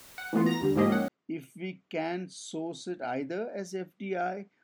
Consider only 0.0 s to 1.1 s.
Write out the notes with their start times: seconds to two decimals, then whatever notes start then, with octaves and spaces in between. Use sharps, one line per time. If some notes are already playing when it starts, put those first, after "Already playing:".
0.18 F#5
0.33 E3 A3 B3 F4
0.46 A#5 A#6
0.61 D#2 D3 G3
0.76 G#2 F3 A#3 G4 G#4 D#5
0.90 C#4 F#5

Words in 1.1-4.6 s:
if we can source it either as FDI